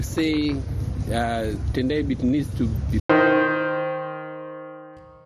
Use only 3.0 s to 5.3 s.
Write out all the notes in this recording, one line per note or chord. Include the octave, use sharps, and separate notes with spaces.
D#3 C5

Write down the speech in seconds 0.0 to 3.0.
to say uh, Tendai Biti needs to be